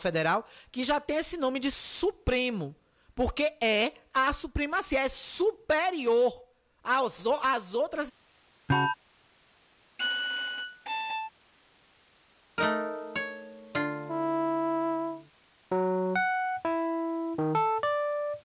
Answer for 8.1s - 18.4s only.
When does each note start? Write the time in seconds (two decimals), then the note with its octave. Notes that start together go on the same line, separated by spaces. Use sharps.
8.70 C#3 F#4 A5 B5 G6
10.00 F#6
10.86 A5
12.58 A3 D#4 A#4
13.15 C#5
13.75 D3 F4
14.11 E4
15.72 F#3
16.16 F#5
16.65 E4
17.38 D#3
17.55 A4
17.83 D5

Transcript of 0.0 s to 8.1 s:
Federal, que já tem esse nome de Supremo, porque é a supremacia, é superior às, outras